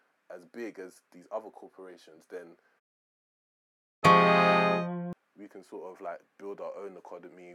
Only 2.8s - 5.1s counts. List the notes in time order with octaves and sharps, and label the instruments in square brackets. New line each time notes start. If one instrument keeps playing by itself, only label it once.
[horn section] C3 G#3 G#4 [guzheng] F3 [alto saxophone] D#5 [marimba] C#6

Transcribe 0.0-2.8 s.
as big as these other corporations, then